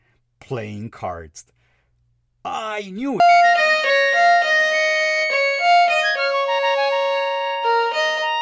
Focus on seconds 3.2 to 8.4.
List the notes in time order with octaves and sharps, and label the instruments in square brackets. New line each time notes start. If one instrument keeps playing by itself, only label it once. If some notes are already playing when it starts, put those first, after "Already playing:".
Already playing: [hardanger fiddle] F5
[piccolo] C#7
A#6
[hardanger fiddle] D#5 [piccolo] A#6
[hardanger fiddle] C#5
F5
D#5
[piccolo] C#7
[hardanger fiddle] C#5
F5
[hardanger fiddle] D#5 [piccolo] D#7
[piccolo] G#6
[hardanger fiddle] C#5 [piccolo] F6
[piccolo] C#6
A#5
A#5
G#5
A#5
[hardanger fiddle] A#4
D#5
[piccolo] A#5